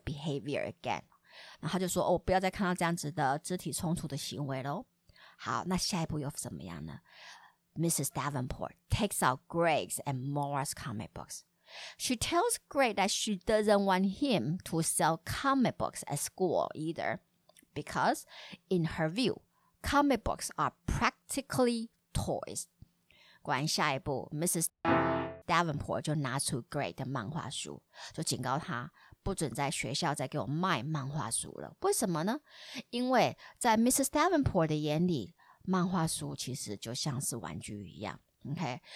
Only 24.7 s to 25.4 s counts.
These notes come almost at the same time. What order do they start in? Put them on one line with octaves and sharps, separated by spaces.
E3 F2 C3